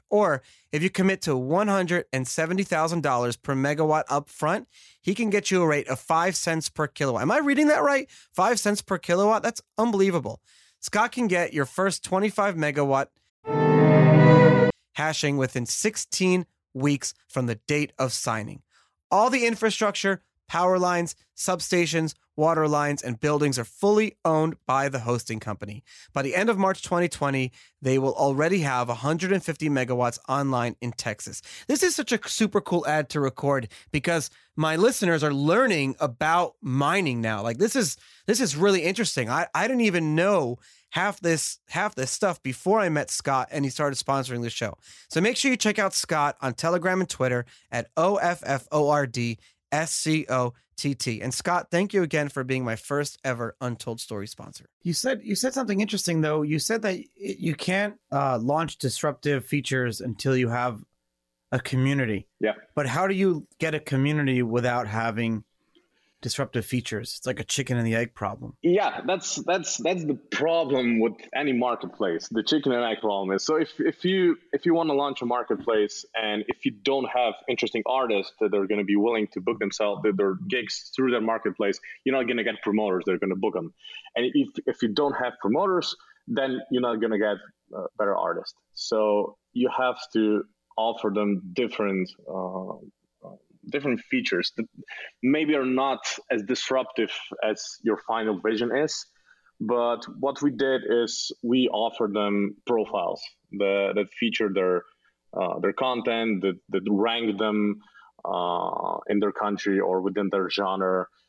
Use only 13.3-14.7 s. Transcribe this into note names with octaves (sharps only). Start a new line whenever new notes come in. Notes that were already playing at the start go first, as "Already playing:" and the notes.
C3 D#3 G3 B3 D#4 A4
B4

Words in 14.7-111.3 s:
hashing within 16 weeks from the date of signing. All the infrastructure, power lines, substations, water lines, and buildings are fully owned by the hosting company. By the end of March 2020, they will already have 150 megawatts online in Texas. This is such a super cool ad to record because my listeners are learning about mining now. Like this is This is really interesting. I, I didn't even know half this half this stuff before I met Scott and he started sponsoring the show. So make sure you check out Scott on Telegram and Twitter at O F F O R D S C O T T. And Scott, thank you again for being my first ever Untold Story sponsor. You said you said something interesting though. You said that you can't uh, launch disruptive features until you have a community. Yeah. But how do you get a community without having disruptive features. It's like a chicken and the egg problem. Yeah, that's that's that's the problem with any marketplace. The chicken and egg problem is so if, if you if you want to launch a marketplace and if you don't have interesting artists that are going to be willing to book themselves their gigs through their marketplace, you're not going to get promoters that are going to book them. And if if you don't have promoters, then you're not going to get uh, better artists. So you have to offer them different uh, different features that maybe are not as disruptive as your final vision is. But what we did is we offered them profiles that, that feature their uh, their content, that, that rank them uh, in their country or within their genre.